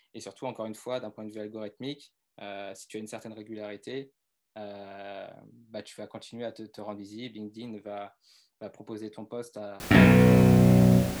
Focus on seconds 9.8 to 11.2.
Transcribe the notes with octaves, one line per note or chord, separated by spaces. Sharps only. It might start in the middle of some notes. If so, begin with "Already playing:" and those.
B1 F#2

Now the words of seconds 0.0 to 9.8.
Et surtout, encore une fois, d'un point de vue algorithmique, si tu as une certaine régularité, bah, tu vas continuer à te, te rendre visible. LinkedIn va, proposer ton poste